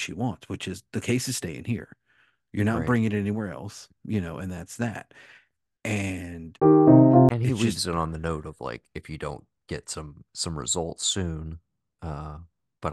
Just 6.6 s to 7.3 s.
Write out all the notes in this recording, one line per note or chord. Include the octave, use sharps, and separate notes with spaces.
D#3 G4
C3 D#4
C3 F4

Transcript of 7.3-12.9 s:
And he it's just leaves it on the note of like if you don't get some some results soon, uh, but